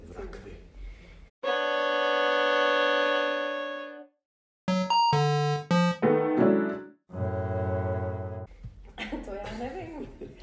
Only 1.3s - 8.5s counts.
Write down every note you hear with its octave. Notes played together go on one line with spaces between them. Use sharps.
B3 D4 C#5
F#3
A#5
D3
F3
D#3 A3 B3
F#3 G#3 A3 C#4 D4 E4
F#2 A2